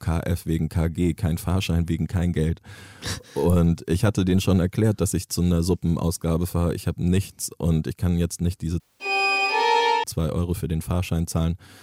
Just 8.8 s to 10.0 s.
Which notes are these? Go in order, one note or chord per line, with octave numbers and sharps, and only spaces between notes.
G4 D#7
A4 A#4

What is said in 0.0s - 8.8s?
KF wegen KG, kein Fahrschein wegen kein Geld. Und ich hatte denen schon erklärt, dass ich zu einer Suppenausgabe fahre, ich habe nichts und ich kann jetzt nicht diese